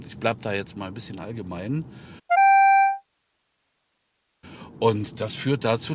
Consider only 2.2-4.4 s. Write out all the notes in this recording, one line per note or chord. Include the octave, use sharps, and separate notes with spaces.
F5
G5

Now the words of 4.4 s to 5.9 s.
Und das führt dazu,